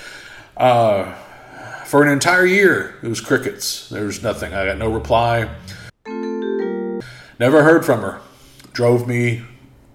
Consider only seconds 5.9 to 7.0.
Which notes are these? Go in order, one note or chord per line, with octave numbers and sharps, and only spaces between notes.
A3 C4 F4 A4
A4
G4
G3 A#3 F4 A#4